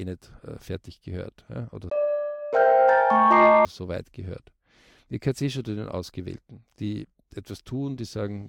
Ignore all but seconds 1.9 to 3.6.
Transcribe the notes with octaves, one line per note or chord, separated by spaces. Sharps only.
D5
A#4 C5 E5 G5 F6 G6
G5 G#5 A#5 G6 A6
A3 C#6
F4 D#5 A5 A#5 D6 C7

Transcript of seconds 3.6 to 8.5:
so weit gehört. Ihr kennt eh schon den Ausgewählten, die etwas tun, die sagen,